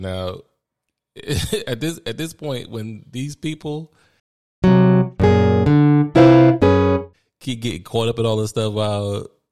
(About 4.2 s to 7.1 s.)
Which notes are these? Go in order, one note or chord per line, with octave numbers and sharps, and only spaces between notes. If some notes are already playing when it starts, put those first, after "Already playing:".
C3 F#3
F#2 A#2 G#4
D3
C3 E4 F4 B4 C5 F5
F#2 C#4 G#4 B4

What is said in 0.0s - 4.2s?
Now, at this at this point, when these people